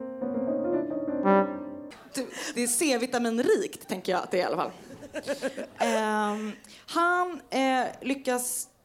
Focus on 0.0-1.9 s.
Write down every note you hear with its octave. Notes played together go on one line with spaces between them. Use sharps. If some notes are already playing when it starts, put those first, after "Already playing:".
Already playing: A#3 C4
B3 C#4
A#3 C4
C#4 D#4
F4
D4 E4
C#4 D#4
C4 D4
G3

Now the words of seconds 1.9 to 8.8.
du, Det är C-vitaminrikt, tänker jag att det är i alla fall. Ehm, han eh, lyckas